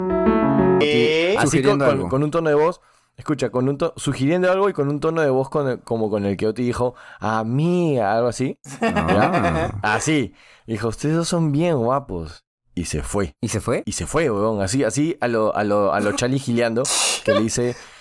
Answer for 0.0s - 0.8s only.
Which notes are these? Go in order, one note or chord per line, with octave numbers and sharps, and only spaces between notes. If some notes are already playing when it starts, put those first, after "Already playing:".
Already playing: F#3
E4
A3
C#3
F#3